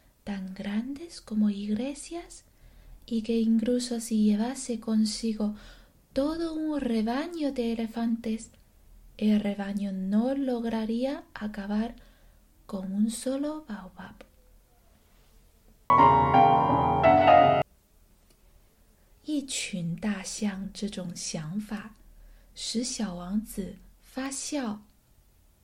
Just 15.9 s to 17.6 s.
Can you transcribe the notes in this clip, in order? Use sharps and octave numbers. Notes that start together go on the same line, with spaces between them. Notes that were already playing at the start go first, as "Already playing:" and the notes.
Already playing: E1 B5 C#6
E2 C#3 A#5 C6
E1 F5 G5
E2 C#3
G1 E5 F#5
F#5
D#5 F5
C#3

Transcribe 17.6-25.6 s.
一群大象这种想法使小王子发笑。